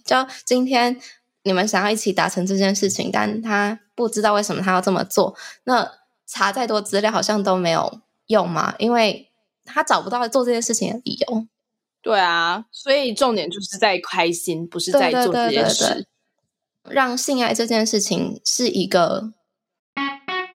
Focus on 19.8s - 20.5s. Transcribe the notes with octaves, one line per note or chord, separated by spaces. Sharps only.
C#4
F#4